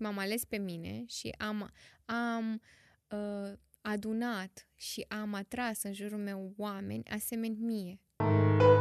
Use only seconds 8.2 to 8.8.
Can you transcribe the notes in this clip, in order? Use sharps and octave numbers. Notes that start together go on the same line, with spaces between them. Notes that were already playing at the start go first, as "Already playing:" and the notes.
Already playing: G#2 D#3 A3
B4